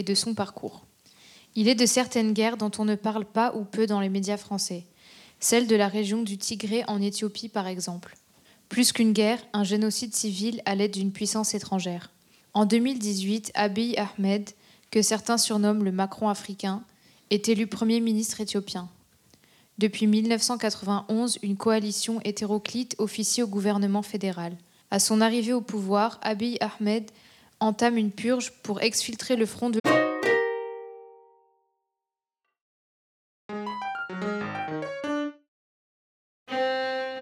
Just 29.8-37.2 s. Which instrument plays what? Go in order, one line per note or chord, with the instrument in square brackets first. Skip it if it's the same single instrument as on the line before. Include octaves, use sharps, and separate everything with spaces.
[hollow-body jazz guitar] D#4 F#4 C5 C#5 D#5
G4 A#4
[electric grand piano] G#3
B5
G5
F6
F#3
G#3
G#1
G5
D#3
C#5
D4
[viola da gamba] C4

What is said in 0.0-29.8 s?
de son parcours. Il est de certaines guerres dont on ne parle pas ou peu dans les médias français. Celle de la région du Tigré en Éthiopie, par exemple. Plus qu'une guerre, un génocide civil à l'aide d'une puissance étrangère. En 2018, Abiy Ahmed, que certains surnomment le Macron africain, est élu Premier ministre éthiopien. Depuis 1991, une coalition hétéroclite officie au gouvernement fédéral. À son arrivée au pouvoir, Abiy Ahmed entame une purge pour exfiltrer le Front de